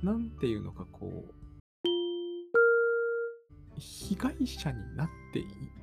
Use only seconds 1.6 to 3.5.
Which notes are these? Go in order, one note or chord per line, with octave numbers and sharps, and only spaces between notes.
F4 G7
A#4 F6